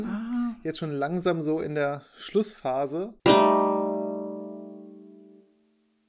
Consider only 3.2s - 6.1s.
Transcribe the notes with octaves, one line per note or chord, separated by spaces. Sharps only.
G3 A3 D#4